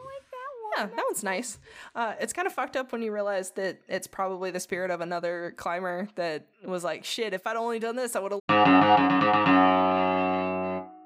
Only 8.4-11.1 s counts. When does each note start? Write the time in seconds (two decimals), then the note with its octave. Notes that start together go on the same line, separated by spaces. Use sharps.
8.49 G#2
8.65 F#2
8.81 G#2
8.97 F#2
9.10 F#2
9.21 G#2
9.33 G#2
9.46 F#2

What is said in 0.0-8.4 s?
like that one. yeah, that one's nice. Uh, it's kind of fucked up when you realize that it's probably the spirit of another climber that was like, shit, if I'd only done this, I would have